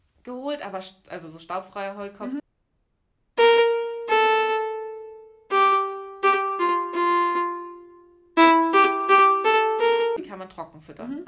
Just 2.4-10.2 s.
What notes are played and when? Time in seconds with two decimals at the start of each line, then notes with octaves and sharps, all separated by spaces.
3.38 A#4
4.09 A4
5.52 G4
6.23 G4
6.59 F4
6.94 F4
8.37 E4
8.73 G4
9.09 G4
9.45 A4
9.80 A#4